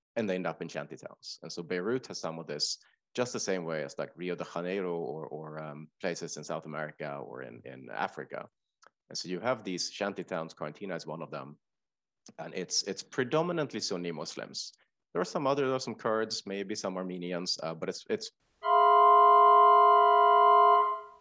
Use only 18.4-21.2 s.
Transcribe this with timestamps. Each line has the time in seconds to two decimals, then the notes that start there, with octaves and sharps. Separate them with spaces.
18.64 G#4 E5 F5 B5 C6 F6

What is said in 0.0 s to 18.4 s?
and they end up in shanty towns. And so Beirut has some of this just the same way as like Rio de Janeiro or, or um, places in South America or in, in Africa. And so you have these shanty towns, Karantina is one of them, and it's it's predominantly Sunni Muslims. There are some other, there are some Kurds, maybe some Armenians, uh, but it's it's